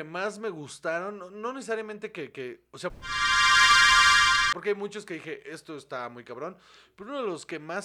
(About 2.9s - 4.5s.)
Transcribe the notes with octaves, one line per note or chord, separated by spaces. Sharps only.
C6 D6 F6 G6 G#6 A#6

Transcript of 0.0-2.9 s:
más me gustaron, no- no necesariamente que, que, o sea,